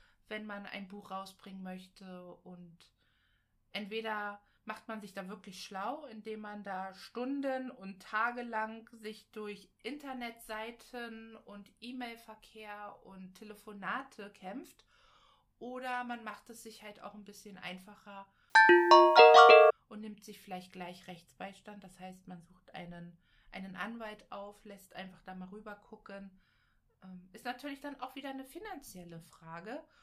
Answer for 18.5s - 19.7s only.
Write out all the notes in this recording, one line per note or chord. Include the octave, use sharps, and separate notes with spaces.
A5 G6 A6
F4
D#5 A#5 C#6
A#4 D#5 F#5 A#5 F6
F5 F#5 C#6 D6 F6
A4 A#4 D#5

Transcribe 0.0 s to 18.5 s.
wenn man ein Buch rausbringen möchte. Und entweder macht man sich da wirklich schlau, indem man da Stunden und Tage lang sich durch Internetseiten und E-Mail-Verkehr und Telefonate kämpft. Oder man macht es sich halt auch ein bisschen einfacher